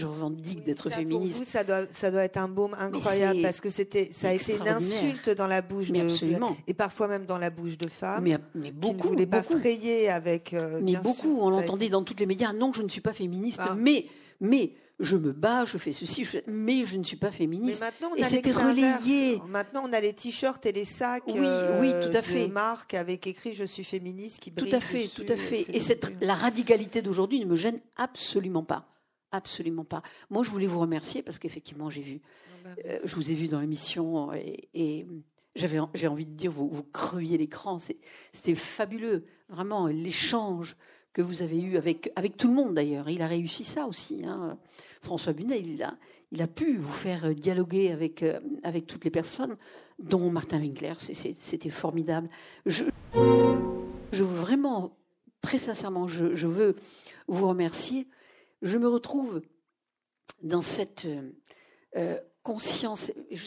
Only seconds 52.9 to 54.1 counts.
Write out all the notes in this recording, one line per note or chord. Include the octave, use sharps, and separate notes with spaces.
A#2 F#3 C4 A#4